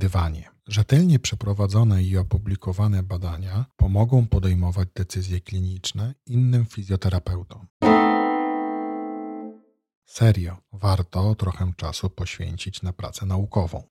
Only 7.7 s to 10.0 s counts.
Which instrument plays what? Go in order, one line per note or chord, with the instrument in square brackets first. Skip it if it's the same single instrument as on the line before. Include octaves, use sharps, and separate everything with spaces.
[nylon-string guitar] A3 B3 C4 D#4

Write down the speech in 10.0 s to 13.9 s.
Serio, warto trochę czasu poświęcić na pracę naukową.